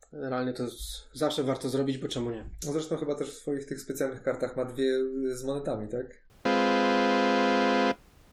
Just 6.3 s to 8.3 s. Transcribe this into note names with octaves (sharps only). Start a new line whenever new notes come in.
G#3 C4 F4 B4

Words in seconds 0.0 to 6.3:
Realnie to zawsze warto zrobić, bo czemu nie? No zresztą chyba też w swoich tych specjalnych kartach ma dwie y, z monetami, tak?